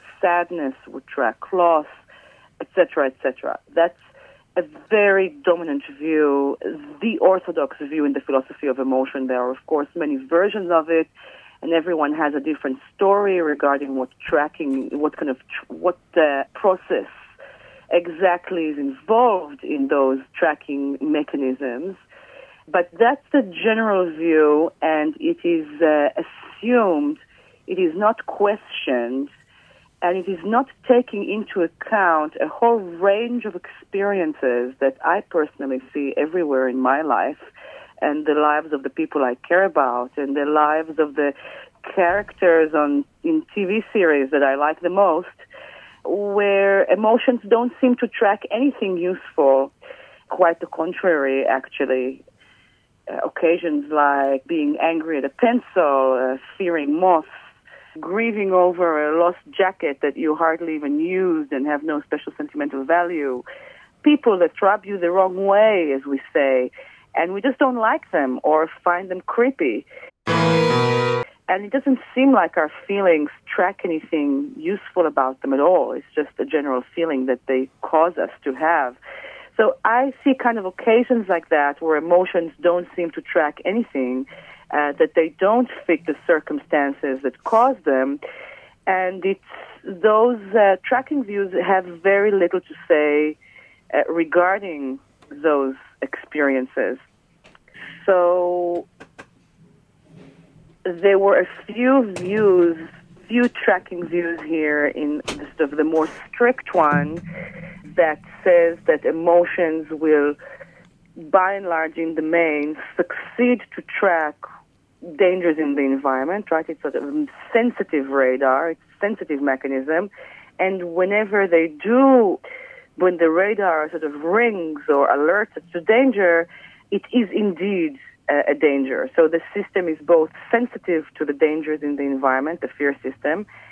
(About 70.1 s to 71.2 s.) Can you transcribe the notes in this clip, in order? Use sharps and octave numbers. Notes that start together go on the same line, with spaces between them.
A2 E3 A#3 A#4 B4
B2